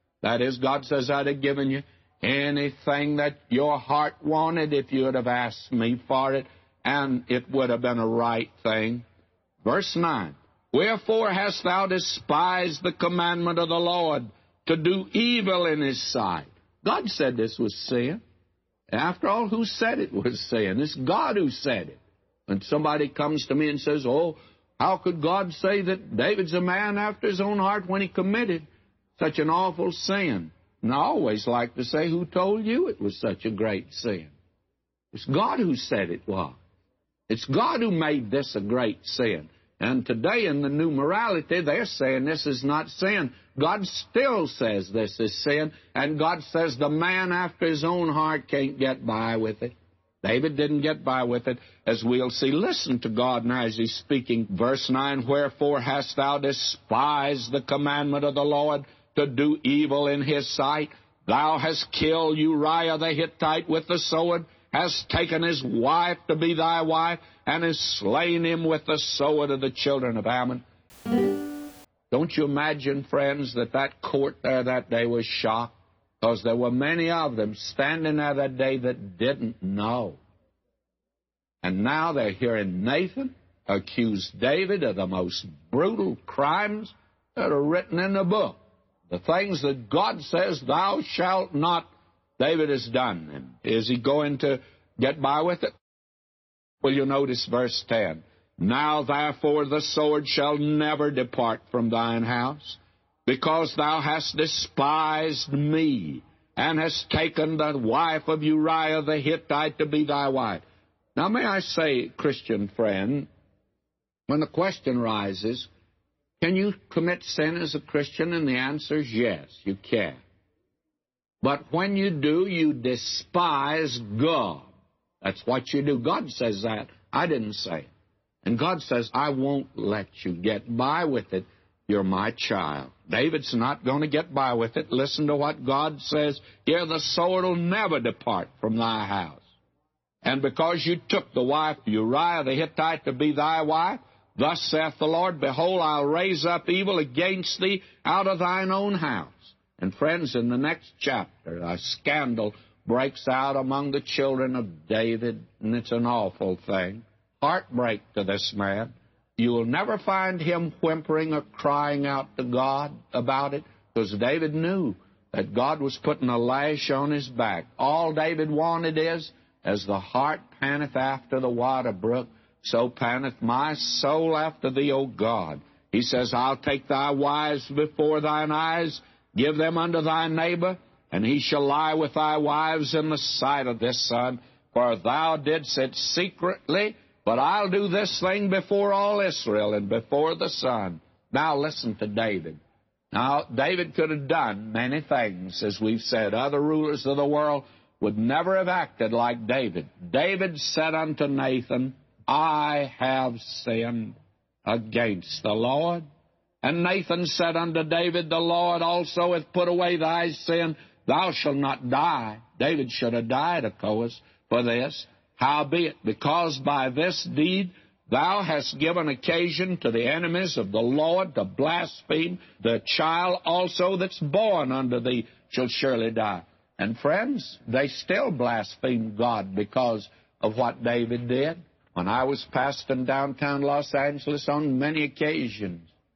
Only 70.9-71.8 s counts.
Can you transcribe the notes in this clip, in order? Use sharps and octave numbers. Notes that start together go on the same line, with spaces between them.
A#3
B3
G4
D4